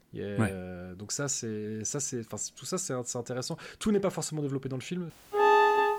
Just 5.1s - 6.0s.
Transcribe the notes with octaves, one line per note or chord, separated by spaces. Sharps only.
G#4 A5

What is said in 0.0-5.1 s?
Donc ça c'est ça c'est enfin tout ça c'est intéressant. Tout n'est pas forcément développé dans le film.